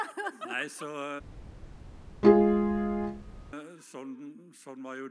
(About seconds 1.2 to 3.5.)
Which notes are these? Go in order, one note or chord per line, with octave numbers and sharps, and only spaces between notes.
G#3 F4 G#4